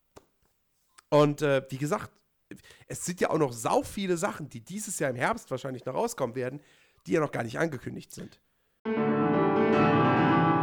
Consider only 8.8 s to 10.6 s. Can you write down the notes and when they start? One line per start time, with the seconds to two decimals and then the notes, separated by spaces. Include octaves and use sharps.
8.85 A3
8.97 D3
9.09 D3
9.21 E3
9.33 G3
9.56 A3
9.73 D3
9.80 E3
9.93 C3
10.04 D3
10.17 E3
10.28 E3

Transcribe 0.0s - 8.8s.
und äh, wie gesagt, es sind ja auch noch sau viele Sachen, die dieses Jahr im Herbst wahrscheinlich noch rauskommen werden, die ja noch gar nicht angekündigt sind.